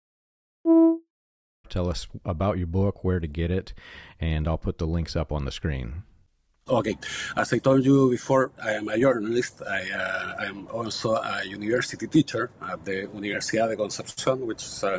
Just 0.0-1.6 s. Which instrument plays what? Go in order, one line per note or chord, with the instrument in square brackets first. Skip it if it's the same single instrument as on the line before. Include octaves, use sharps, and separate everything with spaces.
[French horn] E4